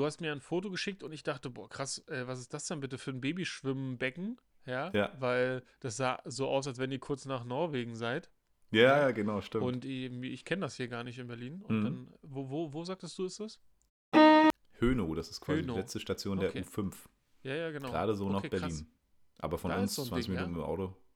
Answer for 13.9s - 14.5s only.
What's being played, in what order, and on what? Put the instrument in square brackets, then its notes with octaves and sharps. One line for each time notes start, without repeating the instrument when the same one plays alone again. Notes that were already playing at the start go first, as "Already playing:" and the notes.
[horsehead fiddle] D#4